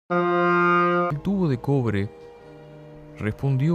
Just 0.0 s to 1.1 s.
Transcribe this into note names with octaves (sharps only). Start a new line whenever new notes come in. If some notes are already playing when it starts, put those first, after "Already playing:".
F3